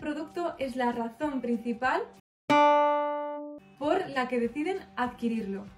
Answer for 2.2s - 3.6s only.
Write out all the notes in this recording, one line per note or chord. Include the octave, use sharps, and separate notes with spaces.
D4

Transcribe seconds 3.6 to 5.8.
por la que deciden adquirirlo.